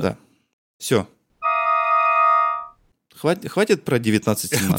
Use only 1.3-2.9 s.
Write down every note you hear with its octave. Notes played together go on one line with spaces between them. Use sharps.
E5 F5 A#5 D6 D#6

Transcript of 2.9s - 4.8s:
Хватит, хватит про 19-17.